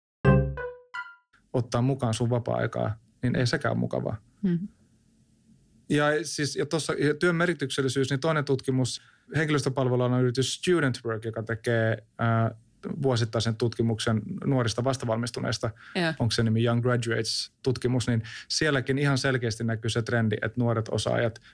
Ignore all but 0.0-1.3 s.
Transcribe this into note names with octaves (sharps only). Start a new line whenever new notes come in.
C2 C#3 G4 C5 E7
B4
B5 F6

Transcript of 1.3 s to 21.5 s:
ottaa mukaan sun vapaa-aikaa, niin ei sekään ole mukavaa. Mm. Ja siis ja tuossa ja työn merkityksellisyys, niin toinen tutkimus, henkilöstöpalvelualan yritys Student Work, joka tekee ää, vuosittaisen tutkimuksen nuorista vastavalmistuneista, Yeah. onko se nimi Young Graduates-tutkimus, niin sielläkin ihan selkeästi näkyy se trendi, että nuoret osaajat